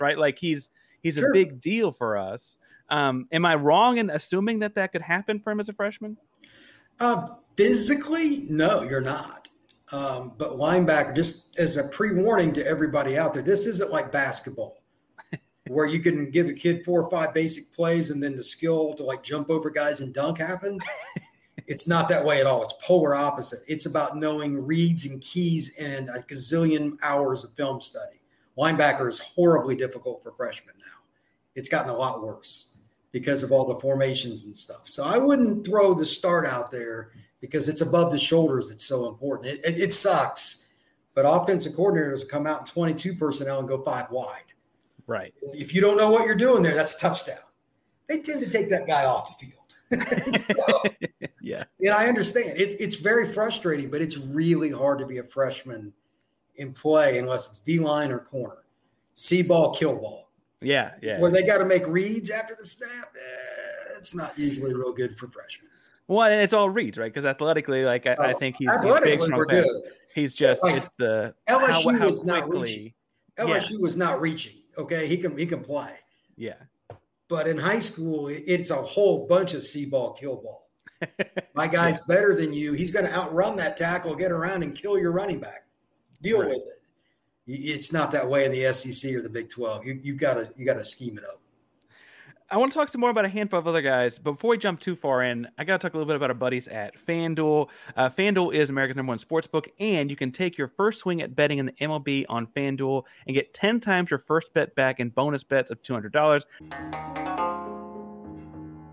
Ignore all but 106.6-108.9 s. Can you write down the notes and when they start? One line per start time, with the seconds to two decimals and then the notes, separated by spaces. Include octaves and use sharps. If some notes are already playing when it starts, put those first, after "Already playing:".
Already playing: D#2
106.71 C#3
106.78 D#2
106.93 D#3
107.07 C#4
107.16 D#3
107.26 F#3
107.37 F3 G#3
107.66 G#3
107.95 G#3
108.24 D#2
108.53 D#2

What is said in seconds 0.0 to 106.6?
right? Like he's he's sure. a big deal for us. Um, am I wrong in assuming that that could happen for him as a freshman? Uh, physically, no, you're not. Um, but linebacker, just as a pre-warning to everybody out there, this isn't like basketball, where you can give a kid four or five basic plays and then the skill to like jump over guys and dunk happens. it's not that way at all. It's polar opposite. It's about knowing reads and keys and a gazillion hours of film study. Linebacker is horribly difficult for freshmen now. It's gotten a lot worse because of all the formations and stuff. So I wouldn't throw the start out there because it's above the shoulders. It's so important. It, it, it sucks, but offensive coordinators come out in 22 personnel and go five wide. Right. If you don't know what you're doing there, that's a touchdown. They tend to take that guy off the field. so, yeah. And I understand it, it's very frustrating, but it's really hard to be a freshman in play unless it's D line or corner. See ball, kill ball. Yeah, yeah. Where they got to make reads after the snap, eh, it's not usually real good for freshmen. Well, and it's all reads, right? Because athletically, like I, oh, I, think he's athletically he's we're good. He's just like, it's the LSU how, how was not reaching. LSU yeah. was not reaching. Okay, he can he can play. Yeah. But in high school, it's a whole bunch of see ball, kill ball. My guy's better than you. He's going to outrun that tackle, get around, and kill your running back. Deal right. with it. It's not that way in the SEC or the Big Twelve. You you got to you got to scheme it up. I want to talk some more about a handful of other guys. But before we jump too far in, I got to talk a little bit about our buddies at FanDuel. Uh, FanDuel is America's number one sports book, and you can take your first swing at betting in the MLB on FanDuel and get 10 times your first bet back in bonus bets of $200.